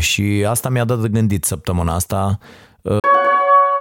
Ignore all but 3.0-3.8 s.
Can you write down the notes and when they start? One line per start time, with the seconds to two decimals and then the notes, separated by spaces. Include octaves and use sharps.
3.04 C#5
3.14 F#5
3.24 C#5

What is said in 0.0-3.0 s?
Și asta mi-a dat de gândit săptămâna asta,